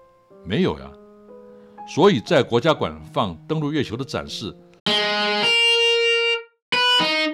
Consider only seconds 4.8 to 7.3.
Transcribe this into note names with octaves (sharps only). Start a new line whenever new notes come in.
G#3
A#4
B4
D#4